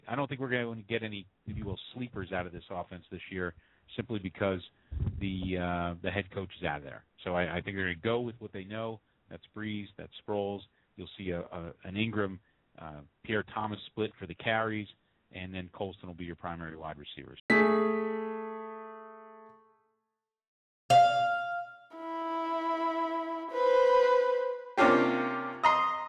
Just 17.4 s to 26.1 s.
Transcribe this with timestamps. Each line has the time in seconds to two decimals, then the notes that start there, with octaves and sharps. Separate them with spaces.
17.50 A3 G#4 B6
20.90 F5
21.97 E4
23.51 B4 C5
24.77 C3 A#3 C#4 D4 F4 G4
25.63 D#5 A#5 C6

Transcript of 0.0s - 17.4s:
I don't think we're going to get any, if you will, sleepers out of this offense this year, simply because the uh, the head coach is out of there. So I, I think they're going to go with what they know. That's Brees. That's Sproles. You'll see a, a an Ingram, uh, Pierre Thomas split for the carries, and then Colston will be your primary wide receiver.